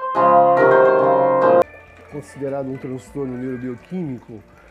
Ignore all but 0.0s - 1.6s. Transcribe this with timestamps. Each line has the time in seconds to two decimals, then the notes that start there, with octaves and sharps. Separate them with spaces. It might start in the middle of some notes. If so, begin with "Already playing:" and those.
Already playing: C5
0.15 C#3 F3 G#3
0.57 C3 D#3 F#3 A#4
0.71 C5
0.85 C5
0.99 C#3 F#3
1.41 A#2 F3 G#3 C5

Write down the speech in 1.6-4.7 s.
considerado um transtorno neurobioquímico